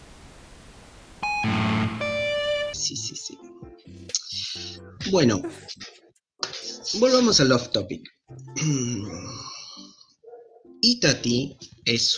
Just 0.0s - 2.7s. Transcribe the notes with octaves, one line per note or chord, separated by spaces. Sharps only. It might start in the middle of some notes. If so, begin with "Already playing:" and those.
G#5
F#2 A2
D5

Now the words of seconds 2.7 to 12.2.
Sí, sí, sí. Bueno, volvamos al off topic. Itati es